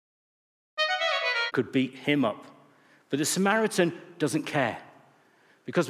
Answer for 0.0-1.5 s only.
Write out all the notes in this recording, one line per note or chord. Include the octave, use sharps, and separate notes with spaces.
D#5
F#5
E5
D#5
C#5
B4
A#4